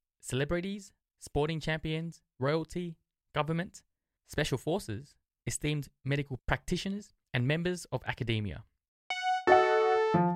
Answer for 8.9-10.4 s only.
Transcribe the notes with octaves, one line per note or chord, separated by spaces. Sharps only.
F#5
F#4 A4 D#5 F#5
F3